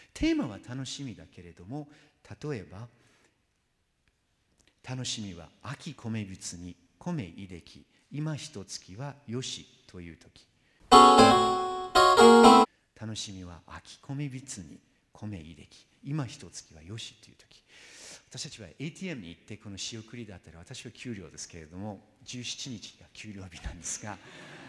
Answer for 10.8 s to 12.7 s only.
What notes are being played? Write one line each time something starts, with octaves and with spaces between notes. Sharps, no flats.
B3 C#4 F#4 G#4 A4 C#5
A2 C4 C5 D5 G#5
F#4
F4 F#4 C#5 D#5
A#3 F#4 G#4 A#4
A3 B3 C4 E4